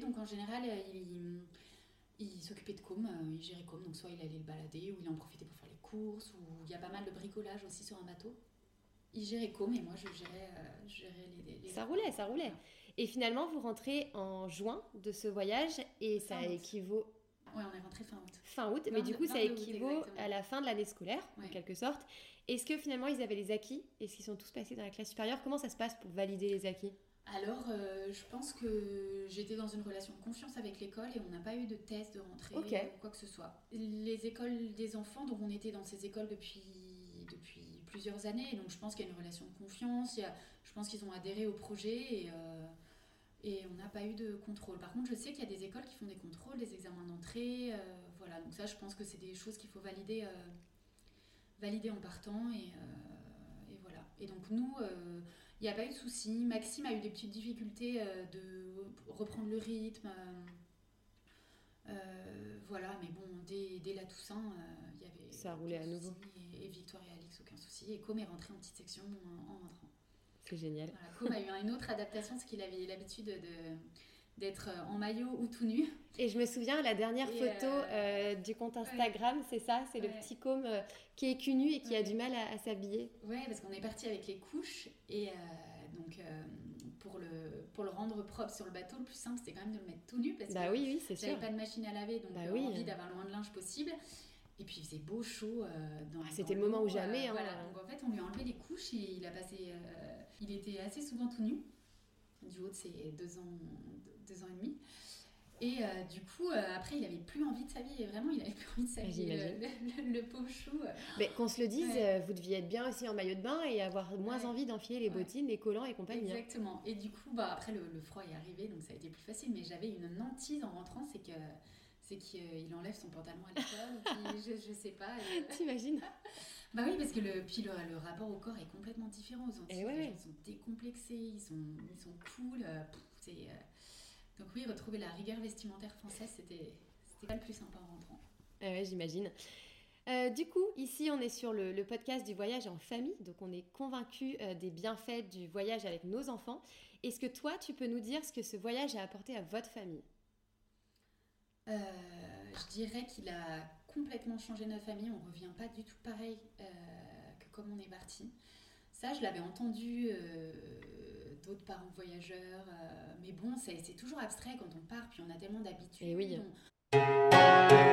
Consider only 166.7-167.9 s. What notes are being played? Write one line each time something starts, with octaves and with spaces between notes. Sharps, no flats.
C#3
F#3 C#4 F#4
C#3